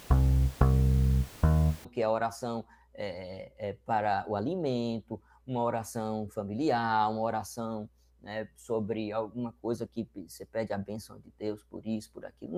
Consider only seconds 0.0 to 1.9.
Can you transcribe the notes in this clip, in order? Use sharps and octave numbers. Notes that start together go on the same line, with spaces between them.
C2
C2
D#2